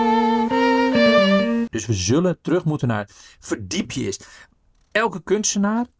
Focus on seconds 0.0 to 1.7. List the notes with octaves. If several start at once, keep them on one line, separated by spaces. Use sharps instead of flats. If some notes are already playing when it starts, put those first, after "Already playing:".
Already playing: A#3 A4
C4 A#4
A#3 D5
A3
G3
A#3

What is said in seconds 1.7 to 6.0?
Dus we zullen terug moeten naar verdiep je eens. Elke kunstenaar,